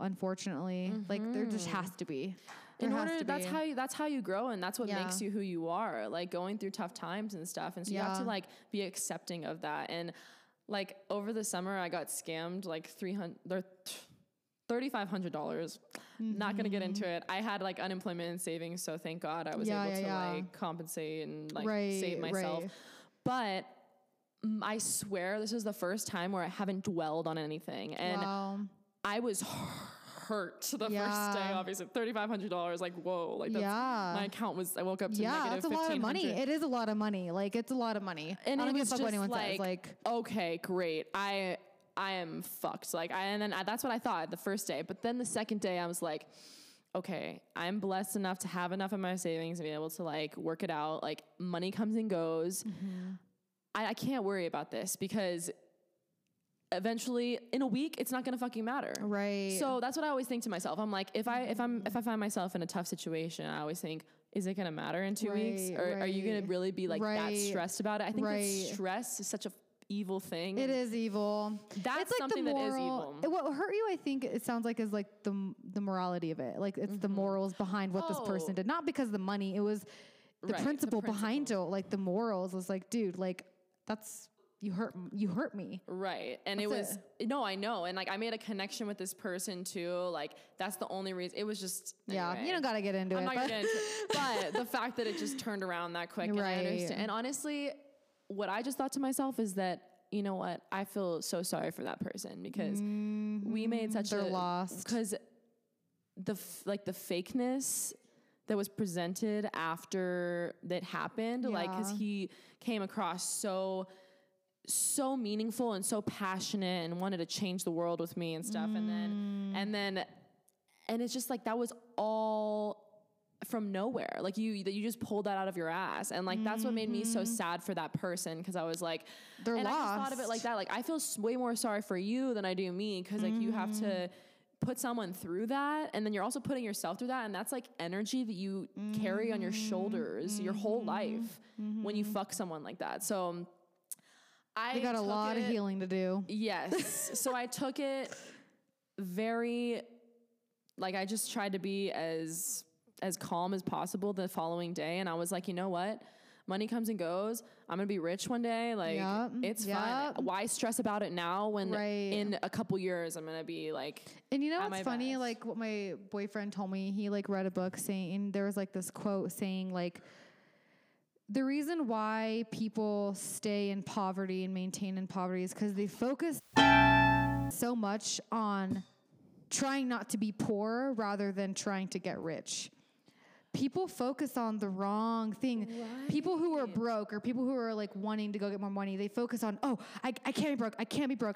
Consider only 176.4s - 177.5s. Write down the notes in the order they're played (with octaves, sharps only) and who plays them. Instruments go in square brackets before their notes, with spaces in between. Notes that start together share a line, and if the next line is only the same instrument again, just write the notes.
[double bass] B1 [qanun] C#4 E5 G5 [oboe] A5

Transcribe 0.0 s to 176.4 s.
Unfortunately, like there just has to be. There in order that's how you that's how you grow and that's what Yeah. makes you who you are like going through tough times and stuff and so you have to like be accepting of that and like over the summer i got scammed like 300 $3500 not gonna get into it i had like unemployment and savings so thank god i was Yeah, able yeah, to yeah. like compensate and like Right, save myself right. but mm, i swear this is the first time where i haven't dwelled on anything and Wow. I was hurt the Yeah. first day. Obviously, thirty five hundred dollars. Like whoa, like that's, Yeah. my account was. I woke up to Yeah, negative that's a lot of money. It is a lot of money. Like it's a lot of money. and I don't give a was fuck just what anyone like, says. Like okay, great. I I am fucked. Like I, and then I, that's what I thought the first day. But then the second day, I was like. Okay, I'm blessed enough to have enough of my savings to be able to like work it out. Like money comes and goes. Mm-hmm. I, I can't worry about this because eventually in a week it's not gonna fucking matter Right. so that's what i always think to myself i'm like if i if i'm if i find myself in a tough situation i always think is it gonna matter in two weeks Right, or are you gonna really be like that stressed about it i think Right. that stress is such a evil thing It is evil. That's it's something that is evil. What hurt you, I think, it sounds like is like the the morality of it. Like it's the mm-hmm. morals behind what this Oh. person did, not because of the money. It was the Right, the principle behind it. Like the morals was like, dude, like that's you hurt you hurt me. Right. And it was, That's no, I know. And like, I made a connection with this person too. Like, that's the only reason. It was just, Yeah, anyway. you don't got to get into I'm it. not but- into it. But the fact that it just turned around that quick. And, I Right. understand. and honestly, what I just thought to myself is that, you know what? I feel so sorry for that person because we made such Mm-hmm. They're a, loss Because the, f- like, the fakeness that was presented after that happened, like, cause he came across so, so meaningful and so passionate and wanted to change the world with me and stuff and then and then and it's just like that was all from nowhere. Like you that you just pulled that out of your ass. And like that's what made me so mm-hmm. sad for that person because i was like They're and i just thought of it like that. Like i feel way more sorry for you than i do me because like you have to mm-hmm. put someone through that and then you're also putting yourself through that and that's like energy that you carry on your shoulders your whole mm-hmm. life when you fuck someone like that. So um, I You got a lot of healing to do. Yes. so I took it very like I just tried to be as as calm as possible the following day and I was like, "You know what? Money comes and goes. I'm going to be rich one day. Like Yep. it's Yep. fine. Why stress about it now when Right. in a couple years I'm going to be like And you know at what's funny? best. Like what my boyfriend told me, he like read a book saying there was like this quote saying like the reason why people stay in poverty and maintain in poverty is because they focus